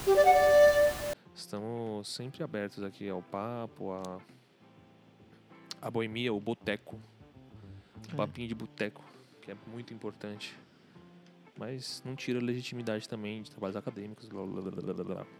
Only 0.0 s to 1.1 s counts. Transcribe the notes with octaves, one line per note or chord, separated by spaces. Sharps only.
G4
D5
F#5
D5